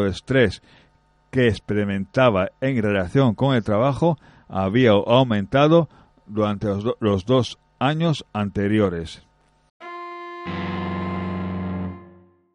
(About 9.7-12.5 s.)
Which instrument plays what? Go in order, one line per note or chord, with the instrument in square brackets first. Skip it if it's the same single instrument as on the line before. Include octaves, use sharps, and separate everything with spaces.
[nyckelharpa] F4
[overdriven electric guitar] F#2 E3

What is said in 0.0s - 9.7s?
de estrés que experimentaba en relación con el trabajo había aumentado durante los, dos años anteriores.